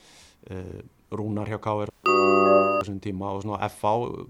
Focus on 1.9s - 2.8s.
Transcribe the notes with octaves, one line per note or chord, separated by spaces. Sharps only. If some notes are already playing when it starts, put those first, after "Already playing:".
G2 F#4 C#6 D#6
D5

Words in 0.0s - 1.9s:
uh, rúnar hjá K.R.